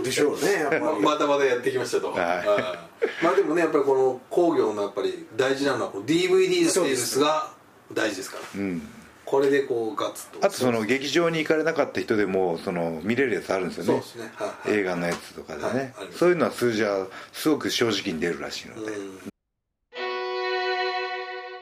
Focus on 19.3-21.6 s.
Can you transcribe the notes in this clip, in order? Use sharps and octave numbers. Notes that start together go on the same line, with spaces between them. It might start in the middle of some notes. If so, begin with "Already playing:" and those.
F#4 B4